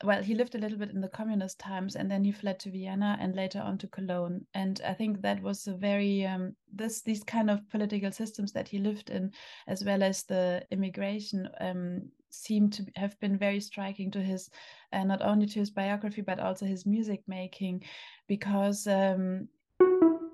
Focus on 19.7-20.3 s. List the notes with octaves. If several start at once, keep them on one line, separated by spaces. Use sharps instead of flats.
F#4
E4